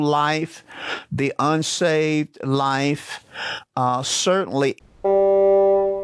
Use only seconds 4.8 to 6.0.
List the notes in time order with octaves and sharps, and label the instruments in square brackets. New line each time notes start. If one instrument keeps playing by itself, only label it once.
[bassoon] G3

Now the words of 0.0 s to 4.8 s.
life, the unsaved life. Uh, certainly,